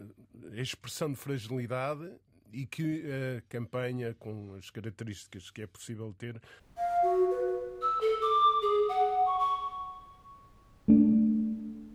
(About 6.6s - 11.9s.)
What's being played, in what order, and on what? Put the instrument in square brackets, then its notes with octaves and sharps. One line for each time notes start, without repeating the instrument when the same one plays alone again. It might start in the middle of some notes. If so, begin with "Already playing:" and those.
[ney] F5
F#4
B4
B4
[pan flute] E6
A4
D6
G#4
F#5
C#6
C#6
[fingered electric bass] A3 D4